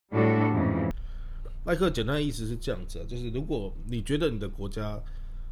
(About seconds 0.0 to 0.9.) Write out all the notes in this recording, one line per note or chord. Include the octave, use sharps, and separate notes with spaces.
A2 G3 A3 D4 F#4 A4
F2 G#2 C#3 E3 F3